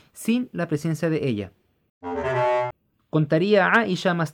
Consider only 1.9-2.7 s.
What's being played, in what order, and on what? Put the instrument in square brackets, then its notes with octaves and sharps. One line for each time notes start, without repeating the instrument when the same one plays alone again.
[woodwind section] F2
E2
C3
B2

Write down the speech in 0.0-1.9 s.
sin la presencia de ella.